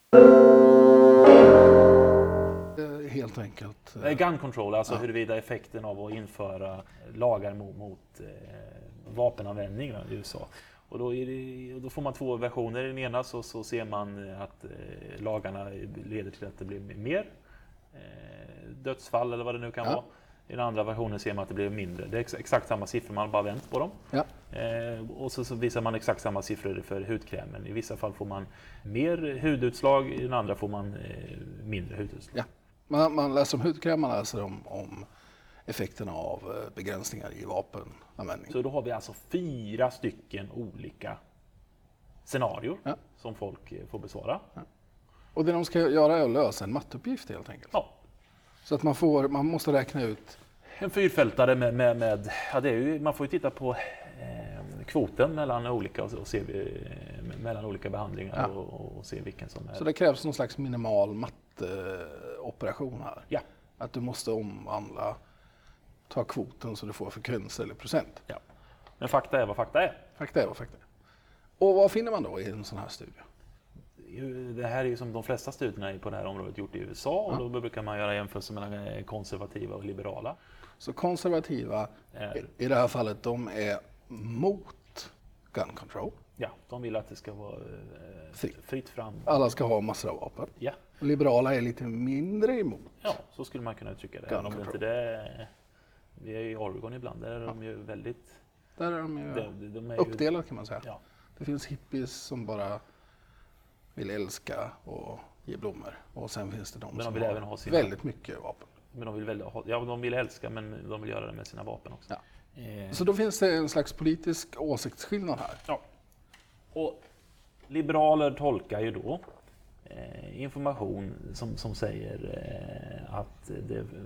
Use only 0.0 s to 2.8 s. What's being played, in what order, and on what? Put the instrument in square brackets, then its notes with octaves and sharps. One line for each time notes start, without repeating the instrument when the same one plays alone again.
[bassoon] C3 [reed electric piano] A#3 C4 E5 [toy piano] A#4 B4
[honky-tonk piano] A#3 C#4 G#4 [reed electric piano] D5
[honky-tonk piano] F1 [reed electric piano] D#5